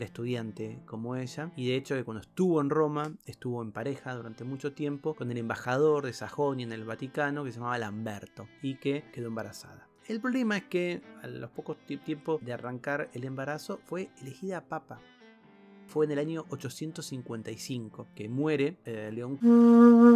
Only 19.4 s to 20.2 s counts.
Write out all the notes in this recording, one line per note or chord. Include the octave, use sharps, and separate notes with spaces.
A#3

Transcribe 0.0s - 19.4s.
era estudiante como ella. Y de hecho que cuando estuvo en Roma, estuvo en pareja durante mucho tiempo con el embajador de Sajonia en el Vaticano que se llamaba Lamberto y que quedó embarazada. El problema es que a los pocos tiempos de arrancar el embarazo fue elegida papa fue en el año 855 que muere eh, León